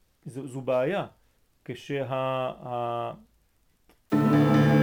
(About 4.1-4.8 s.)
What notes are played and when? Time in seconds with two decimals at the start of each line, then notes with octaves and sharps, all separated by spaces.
4.12 D3 A3
4.25 B3
4.33 D2 A3
4.54 D2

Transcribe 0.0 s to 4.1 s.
זו, זו בעיה. כשה...